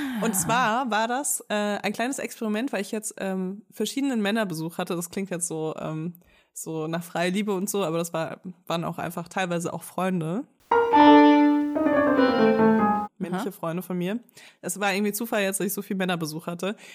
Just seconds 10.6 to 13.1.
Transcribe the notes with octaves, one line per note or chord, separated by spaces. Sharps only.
A#4 A#5
D4 A5
A#5
A4 A5
D#4 D#5
D4 D5
C#5
D4 D5
C4 C5
B3 C4 B4
A#3 A#4
A3 A4
A3 A4
G#3 G#4